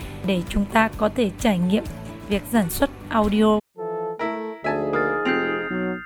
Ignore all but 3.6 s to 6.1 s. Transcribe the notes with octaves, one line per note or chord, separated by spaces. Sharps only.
E3 F3 A4
A3 E4 A#4
D2 F3 D#4 G#4 E5 G#5 A5
A#3 D#6 F6 A6
F1 C4 G6 C7 F7
B1 F#3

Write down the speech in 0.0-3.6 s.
để chúng ta có thể trải nghiệm việc sản xuất audio